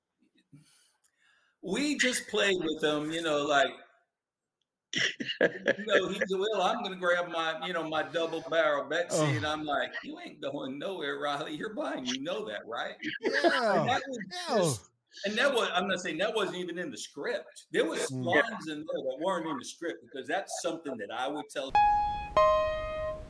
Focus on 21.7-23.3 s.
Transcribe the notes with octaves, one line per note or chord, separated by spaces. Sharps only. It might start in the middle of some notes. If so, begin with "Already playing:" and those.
G#5
D#5 C6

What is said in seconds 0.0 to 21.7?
we just played with him, you know, like, you know, he said, "Well, I'm to grab my, you know, my double barrel Betsy," Oh. and I'm like, "You ain't going nowhere, Riley. You're blind. You know that, right?" And yeah. that was just- and that was I'm not saying that wasn't even in the script. There was Mm. lines in there that weren't in the script because that's something that I would tell